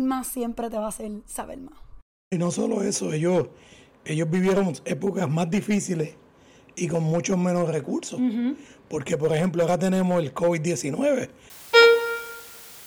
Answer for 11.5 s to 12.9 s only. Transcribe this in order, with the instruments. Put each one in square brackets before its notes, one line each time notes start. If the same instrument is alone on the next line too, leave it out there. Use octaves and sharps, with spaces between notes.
[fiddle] A#4